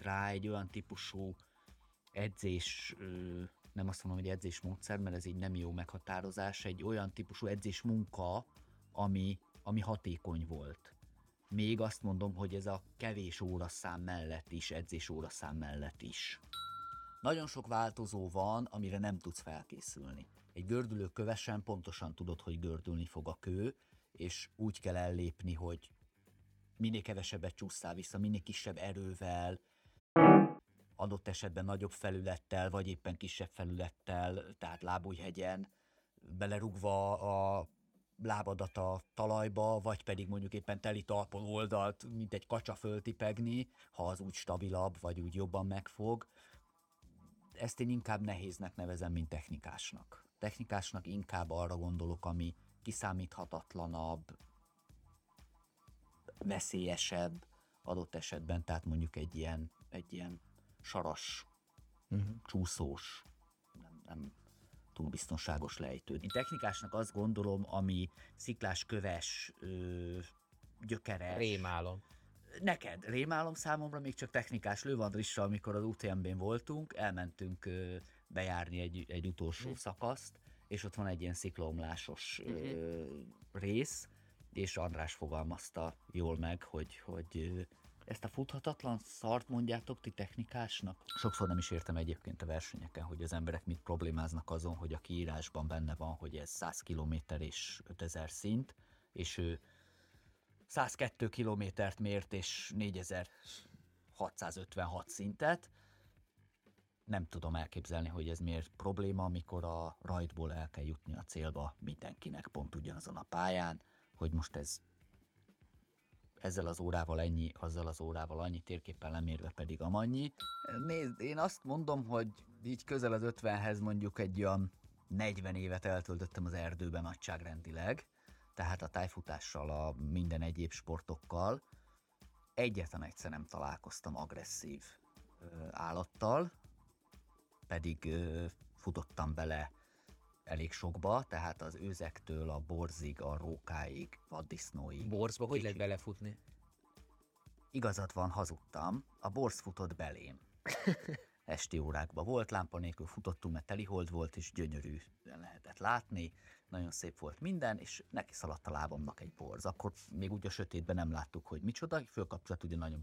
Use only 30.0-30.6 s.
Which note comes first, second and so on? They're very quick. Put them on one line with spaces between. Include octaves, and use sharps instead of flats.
E3 C#4 D#3 B3 G3